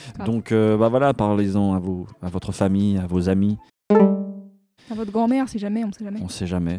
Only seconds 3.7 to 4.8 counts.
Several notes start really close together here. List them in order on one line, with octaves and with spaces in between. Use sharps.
G#3 A4 G3